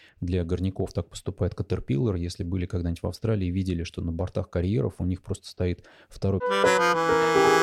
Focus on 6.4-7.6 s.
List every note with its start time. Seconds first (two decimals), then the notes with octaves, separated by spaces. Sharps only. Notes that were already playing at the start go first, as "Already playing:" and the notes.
Already playing: B4
6.49 G3
6.64 F#3 B4
6.78 F3
6.94 E3
7.09 A#4
7.35 G4
7.44 G#4